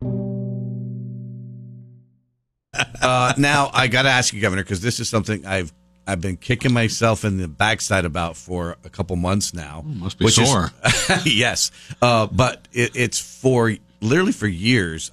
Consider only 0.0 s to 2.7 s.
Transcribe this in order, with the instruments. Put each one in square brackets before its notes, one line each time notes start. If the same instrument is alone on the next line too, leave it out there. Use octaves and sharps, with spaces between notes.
[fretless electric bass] B2 G3